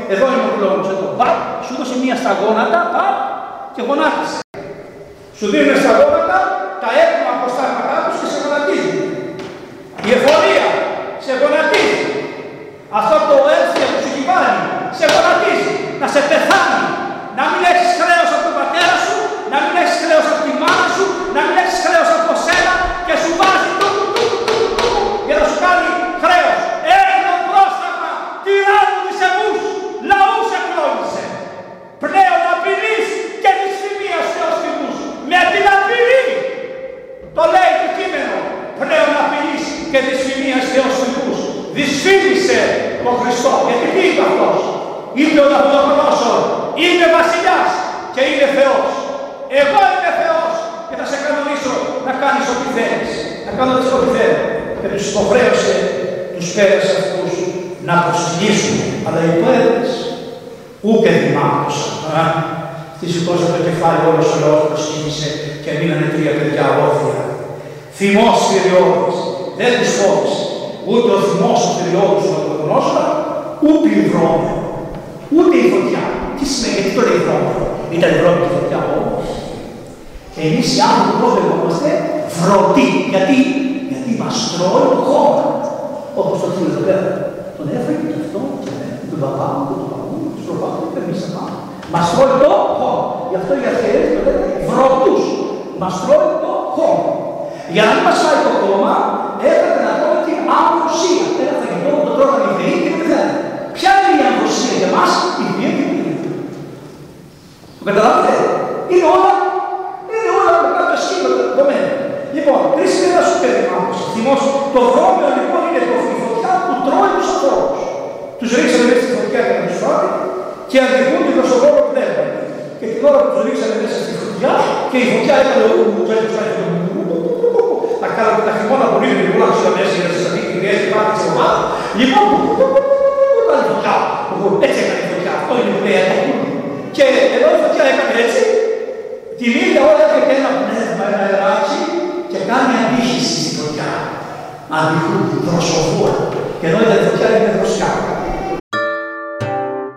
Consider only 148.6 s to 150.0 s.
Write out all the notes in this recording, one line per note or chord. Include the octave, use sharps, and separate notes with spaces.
E4 A4 D5 D6 F6 A6
C3 D4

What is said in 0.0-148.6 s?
εδώ είναι ο κλόνο, εδώ. Πα, σου δώσε μία στα γόνατα, πα, και γονάτισε. Σου δίνουν στα γόνατα τα έτοιμα αποστάγματά τους και σε γονατίζουν. Η εφορία σε γονατίζει. Αυτό το έλθια που σου κυβάνει σε γονατίζει. Να σε πεθάνει. Να μην έχεις Δυσφήμισε τον Χριστός. Γιατί τι είπε αυτός; Είπε ο Ναυδοκρόσορ, Είμαι βασιλιάς και είναι Θεός. Εγώ είμαι Θεός και θα σε κανονίσω να κάνεις ό,τι θέλεις. Να κάνω ό,τι θέλω. Και τους υποχρέωσε τους πέρες αυτούς να προσκυνήσουν. Αλλά οι πέρες ούτε δημάτωσαν. Τη σηκώσαν το κεφάλι όλος ο λαός προσκύνησε και μείνανε τρία παιδιά όρθια. Θυμός θηριώδης. Δεν τους φόβησε. Ούτε ο θυμός ο θηριώδης να το γνώστα, ούτε η βρώμη. Ούτε η φωτιά. Τι σημαίνει, γιατί το λέει βρώμη; Ήταν η βρώμη και η φωτιά όμως. Εμείς οι άνθρωποι πώς λεγόμαστε; Βρωτοί. Γιατί, γιατί μας τρώει το χώρο. Όπως το φίλο εδώ πέρα. Τον έφερε και αυτό, τον παπά μου, τον παπά μου, τον παπά μου, και εμείς πάμε. Μας τρώει το χώρο. Γι' αυτό οι αρχαίοι το λένε βρωτούς. Μας τρώει το χώρο. Για να μην μας φάει το κόμμα, έπρεπε να τρώμε την αμβροσία. Ένα φαγητό που το τρώγανε οι θεοί και δεν θέλανε. Ποια είναι η αμβροσία για μας, η βία και η βία. Το καταλάβετε. Είναι όλα, είναι όλα με κάποιο σχήμα δεδομένα. Λοιπόν, τρεις μέρες σου παιδί μάκος. Θυμός, το δρόμιο λοιπόν είναι το φωτιά που τρώει τους ανθρώπους. Τους ρίξανε μέσα στη φωτιά και να τους φάει και αντιχούν την προσωπικό πνεύμα. Και την ώρα που τους ρίξανε μέσα στη φωτιά και η φωτιά έκανε ο τους τα κάναμε τα χειμώνα πολύ γρήγορα, ξέρω μέσα για να σας δείχνει η και πάτη σε ομάδα. Λοιπόν, έκανε φωτιά. Έτσι έκανε φωτιά. Αυτό είναι που λέει Και εδώ η φωτιά έκανε έτσι, την ίδια ώρα έρχεται ένα πνεύμα, ένα αεράκι και κάνει αντίχηση στη φωτιά. Αντιχούν, δροσοβούρα. Και εδώ η φωτιά είναι δροσιά.